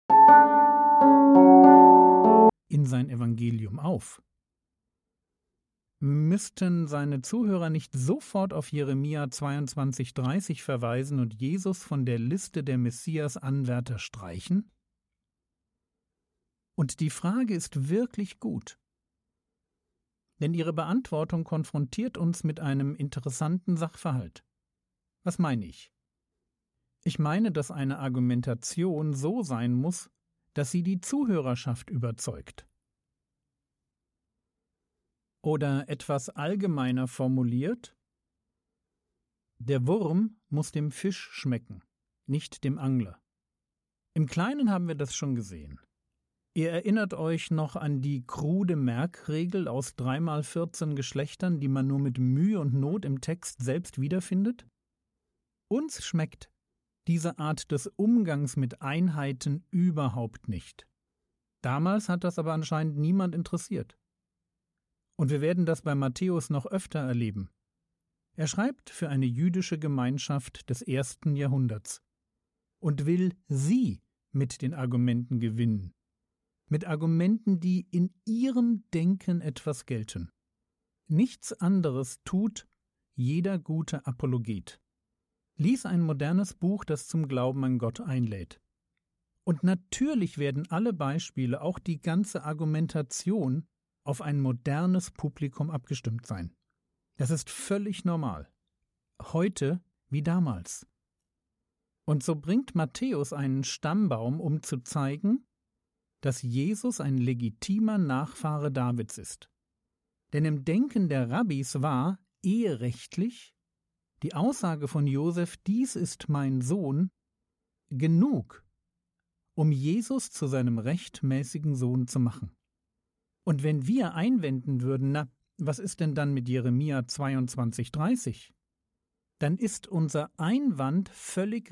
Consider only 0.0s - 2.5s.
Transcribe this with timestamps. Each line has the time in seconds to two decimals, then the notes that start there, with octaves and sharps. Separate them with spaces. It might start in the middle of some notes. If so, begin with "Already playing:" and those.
0.10 A5
0.28 D4
1.01 C#4
1.35 F#3
1.64 D4
2.24 A3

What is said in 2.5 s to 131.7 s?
in sein Evangelium auf? Müssten seine Zuhörer nicht sofort auf Jeremia 22,30 verweisen und Jesus von der Liste der Messias-Anwärter streichen? Und die Frage ist wirklich gut denn ihre Beantwortung konfrontiert uns mit einem interessanten Sachverhalt. Was meine ich? Ich meine, dass eine Argumentation so sein muss, dass sie die Zuhörerschaft überzeugt. Oder etwas allgemeiner formuliert, der Wurm muss dem Fisch schmecken, nicht dem Angler. Im Kleinen haben wir das schon gesehen. Ihr erinnert euch noch an die krude Merkregel aus dreimal vierzehn Geschlechtern, die man nur mit Mühe und Not im Text selbst wiederfindet? Uns schmeckt diese Art des Umgangs mit Einheiten überhaupt nicht. Damals hat das aber anscheinend niemand interessiert. Und wir werden das bei Matthäus noch öfter erleben. Er schreibt für eine jüdische Gemeinschaft des ersten Jahrhunderts und will sie mit den Argumenten gewinnen mit Argumenten, die in ihrem Denken etwas gelten. Nichts anderes tut jeder gute Apologet. Lies ein modernes Buch, das zum Glauben an Gott einlädt. Und natürlich werden alle Beispiele, auch die ganze Argumentation, auf ein modernes Publikum abgestimmt sein. Das ist völlig normal. Heute wie damals. Und so bringt Matthäus einen Stammbaum, um zu zeigen, dass Jesus ein legitimer Nachfahre Davids ist. Denn im Denken der Rabbis war eherechtlich die Aussage von Josef, dies ist mein Sohn, genug, um Jesus zu seinem rechtmäßigen Sohn zu machen. Und wenn wir einwenden würden, na, was ist denn dann mit Jeremia 22,30? Dann ist unser Einwand völlig